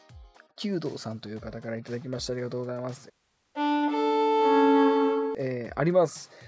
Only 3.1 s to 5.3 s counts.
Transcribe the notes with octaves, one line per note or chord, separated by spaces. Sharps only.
D4
A4
C#4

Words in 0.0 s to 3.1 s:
弓道さんという方からいただきましてありがとうございます。